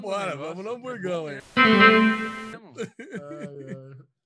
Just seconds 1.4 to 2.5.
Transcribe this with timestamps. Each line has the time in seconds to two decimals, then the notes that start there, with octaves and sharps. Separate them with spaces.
1.57 B3 C4
1.65 A3
1.73 G3
1.80 A3 C4